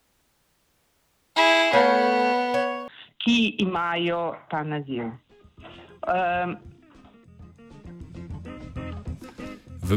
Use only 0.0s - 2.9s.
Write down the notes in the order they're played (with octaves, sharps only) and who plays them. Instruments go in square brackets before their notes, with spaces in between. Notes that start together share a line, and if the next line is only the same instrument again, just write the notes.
[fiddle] E4 G#4
[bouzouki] A3 C#5 F5 [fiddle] B3
[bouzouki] C#5